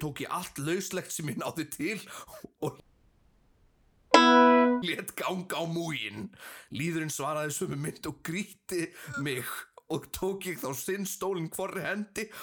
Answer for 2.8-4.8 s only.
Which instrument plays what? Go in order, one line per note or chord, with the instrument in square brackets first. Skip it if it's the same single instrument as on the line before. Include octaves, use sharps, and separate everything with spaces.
[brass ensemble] B3 B4 [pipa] E4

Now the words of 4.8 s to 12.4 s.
let ganga á múgin líðurinn svaraði sömu mynd og gríti mig og tók ég þá sinn stólinn hvorri hendi